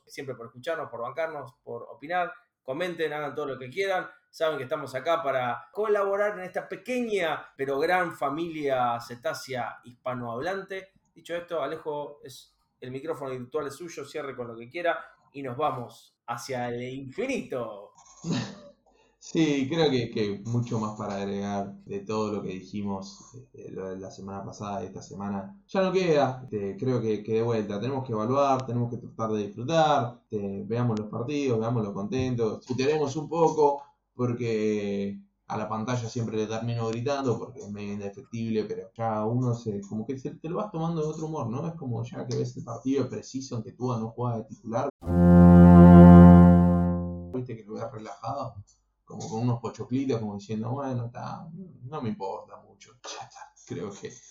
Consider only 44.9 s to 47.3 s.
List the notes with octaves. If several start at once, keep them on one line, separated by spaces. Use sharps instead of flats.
F2 F3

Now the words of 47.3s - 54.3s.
viste que lo ves relajado como con unos pochoclitos, como diciendo, bueno, está, no me importa mucho, ya está. Creo que